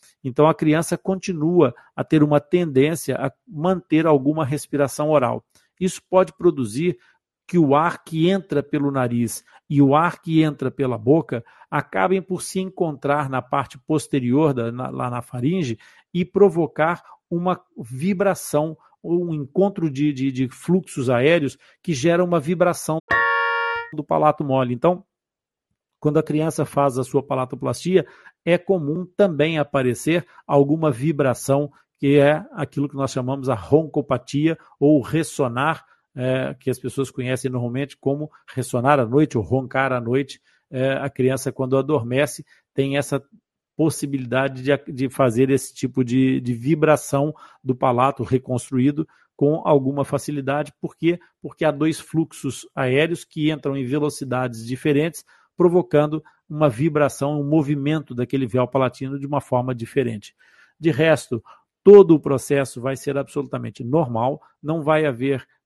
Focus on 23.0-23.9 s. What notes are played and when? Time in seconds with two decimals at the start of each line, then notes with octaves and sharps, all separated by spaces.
23.11 A#4 C#5 A6 A#6